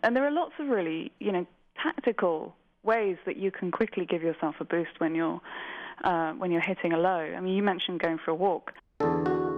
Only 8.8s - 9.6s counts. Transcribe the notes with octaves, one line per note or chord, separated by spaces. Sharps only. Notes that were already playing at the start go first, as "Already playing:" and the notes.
E2 D3 A4
F#4